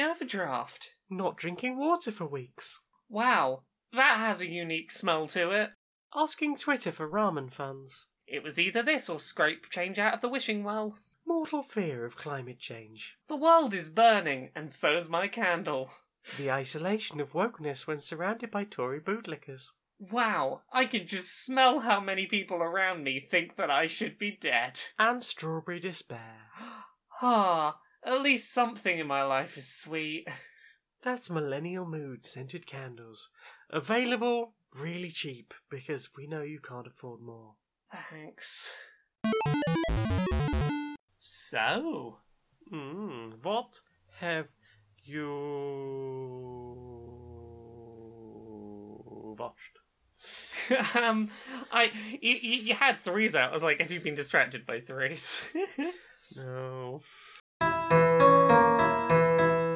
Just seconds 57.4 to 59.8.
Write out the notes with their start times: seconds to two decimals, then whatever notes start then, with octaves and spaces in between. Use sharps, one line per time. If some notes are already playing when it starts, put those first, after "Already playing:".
57.61 E4
57.91 E3
58.20 C#4
58.49 A#3
58.79 E4
59.10 E3
59.39 E4